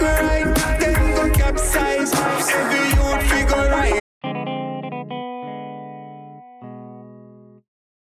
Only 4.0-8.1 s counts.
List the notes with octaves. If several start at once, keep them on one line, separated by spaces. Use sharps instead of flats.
D3 F3 G#3 C4
B3
C4
C4
B3
B3
D3 G#3
B2 G#3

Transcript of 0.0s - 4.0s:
right, then go capsize. Every